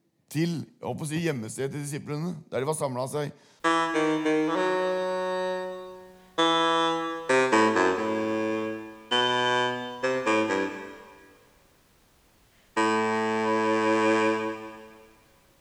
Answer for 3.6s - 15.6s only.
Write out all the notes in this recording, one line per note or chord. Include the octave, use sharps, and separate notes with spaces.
E3
D#3
D#3
E3
F#3
E3
C3
A2
F#2
A2
B2
C3
A2
G2
A2